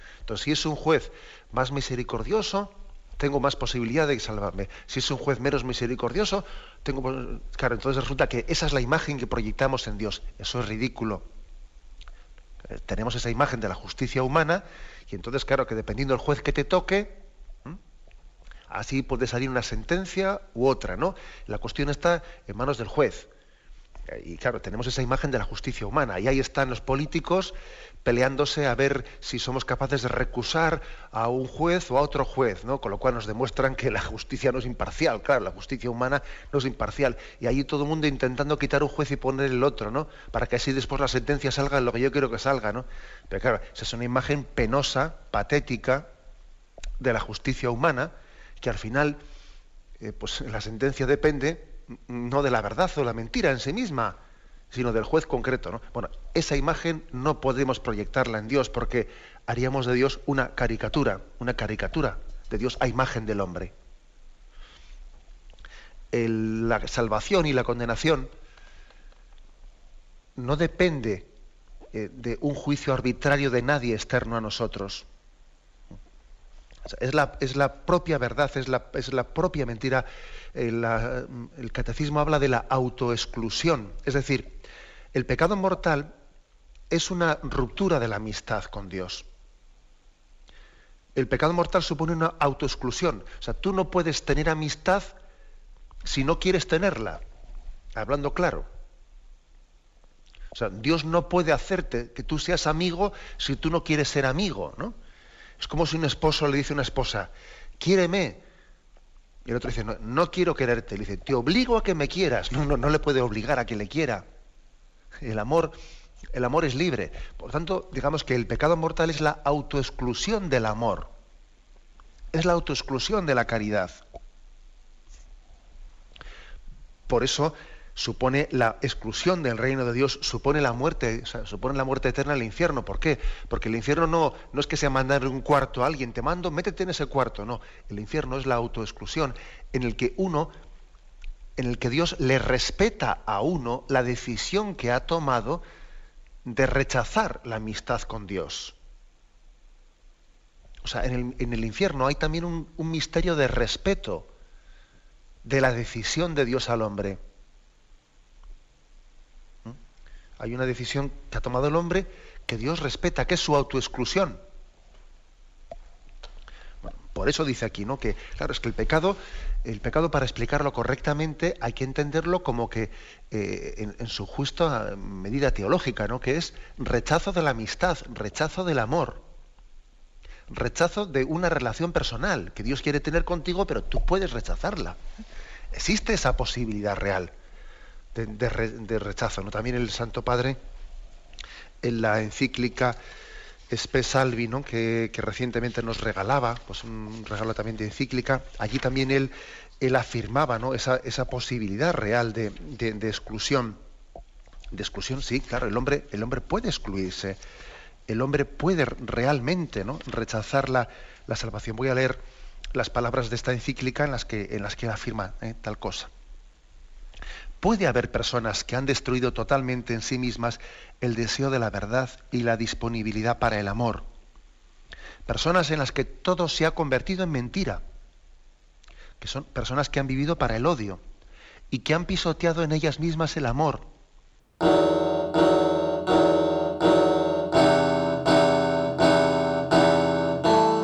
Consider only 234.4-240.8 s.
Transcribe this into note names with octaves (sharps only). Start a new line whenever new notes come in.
E2 D#3 F#3
E2 D#3 F#3
E2 D#3 F#3
E2 D#3 F#3
E2 C3 E3 B3 D#4
E2 C3 E3 B3 D#4
E2 C3 E3 B3 D#4
E2 C3 E3 B3 D#4
G2 E3 A3